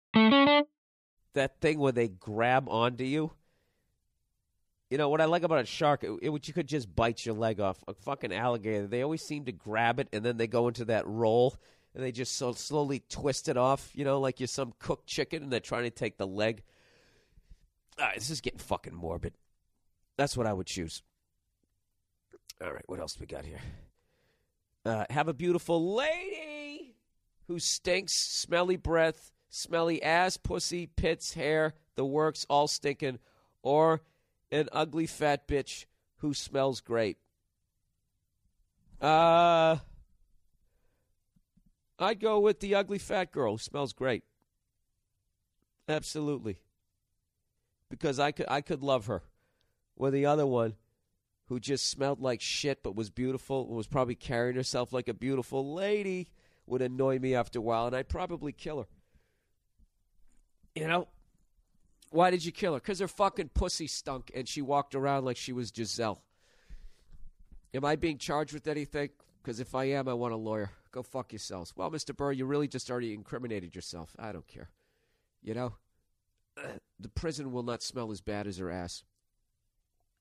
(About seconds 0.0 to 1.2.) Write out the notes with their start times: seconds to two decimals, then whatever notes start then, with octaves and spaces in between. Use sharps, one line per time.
0.16 A3
0.32 C#4
0.47 D4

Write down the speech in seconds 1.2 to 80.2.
that thing where they grab onto you. You know what I like about a shark? It, it, you could just bite your leg off. A fucking alligator, they always seem to grab it and then they go into that roll and they just so slowly twist it off. You know, like you're some cooked chicken and they're trying to take the leg. All right, this is getting fucking morbid. That's what I would choose. All right, what else we got here? Uh, have a beautiful lady who stinks, smelly breath, smelly ass, pussy, pits, hair, the works, all stinking, or an ugly fat bitch who smells great. Uh, I'd go with the ugly fat girl who smells great. Absolutely. Because I could I could love her. Or the other one who just smelled like shit but was beautiful was probably carrying herself like a beautiful lady would annoy me after a while and I'd probably kill her. You know? Why did you kill her? Because her fucking pussy stunk and she walked around like she was Gisele. Am I being charged with anything? Because if I am, I want a lawyer. Go fuck yourselves. Well, Mr. Burr, you really just already incriminated yourself. I don't care. You know? The prison will not smell as bad as her ass.